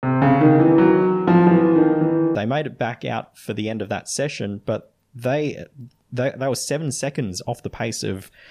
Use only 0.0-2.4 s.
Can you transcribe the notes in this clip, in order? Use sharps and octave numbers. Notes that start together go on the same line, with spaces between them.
C3
C#3
D#3
E3
F#3
F3
F3
E3
D#3
E3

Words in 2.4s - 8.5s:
They made it back out for the end of that session, but they, they, they were seven seconds off the pace of